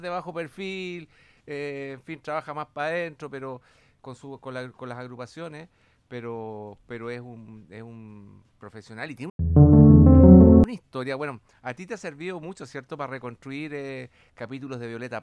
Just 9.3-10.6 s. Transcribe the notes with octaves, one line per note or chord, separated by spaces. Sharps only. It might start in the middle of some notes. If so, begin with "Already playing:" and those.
E2
D3
A3
E2
C4
F#3
A3